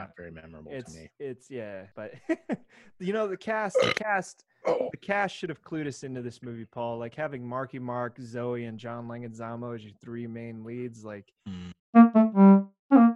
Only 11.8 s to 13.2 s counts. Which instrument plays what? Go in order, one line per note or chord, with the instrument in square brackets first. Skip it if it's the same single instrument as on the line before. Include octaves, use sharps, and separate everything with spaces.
[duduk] A#3
A3
G3
C#4
A#3